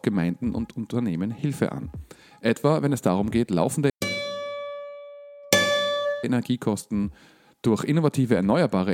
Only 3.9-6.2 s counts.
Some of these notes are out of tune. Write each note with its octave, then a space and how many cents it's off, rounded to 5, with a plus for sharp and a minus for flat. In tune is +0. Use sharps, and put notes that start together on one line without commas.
D5 -35
D5 -25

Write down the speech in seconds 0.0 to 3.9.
Gemeinden und Unternehmen Hilfe an. Etwa, wenn es darum geht, laufende